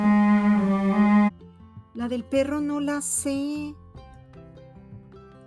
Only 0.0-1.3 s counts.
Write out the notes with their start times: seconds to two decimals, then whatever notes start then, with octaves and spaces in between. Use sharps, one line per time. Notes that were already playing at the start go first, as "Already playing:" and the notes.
Already playing: G#3
0.58 G3
0.91 G#3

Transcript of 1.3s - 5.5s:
La del perro no la sé.